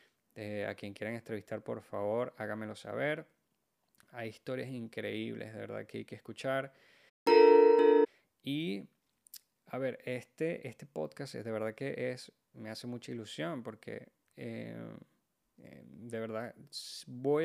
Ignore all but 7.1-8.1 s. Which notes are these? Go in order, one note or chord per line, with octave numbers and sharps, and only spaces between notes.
D4 F4 A4 A#4 A#5
D4 F4 A4